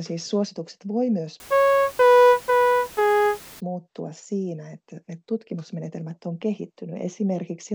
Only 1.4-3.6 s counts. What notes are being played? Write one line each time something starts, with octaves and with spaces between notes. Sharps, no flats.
C#5
B4
B4
G#4